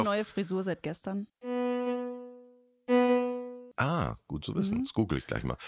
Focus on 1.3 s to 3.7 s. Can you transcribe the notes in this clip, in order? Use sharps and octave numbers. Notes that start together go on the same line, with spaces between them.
B3
B3